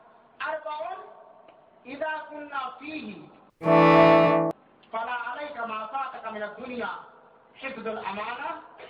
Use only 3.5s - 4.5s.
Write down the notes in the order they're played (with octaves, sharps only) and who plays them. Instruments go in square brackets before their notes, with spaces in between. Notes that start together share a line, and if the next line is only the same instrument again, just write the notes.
[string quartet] E3 A3 D4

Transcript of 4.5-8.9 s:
فلا عليك ما فاتك من الدنيا حفظ الامانه